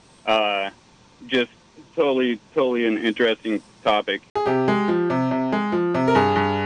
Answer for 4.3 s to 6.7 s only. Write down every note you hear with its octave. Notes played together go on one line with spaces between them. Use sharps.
G#4
C3 G4
G#3
F3
C3
C3
G#3
F3
C3
A#4
G2 G#4
G2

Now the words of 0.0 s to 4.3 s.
uh, just totally, totally an interesting topic.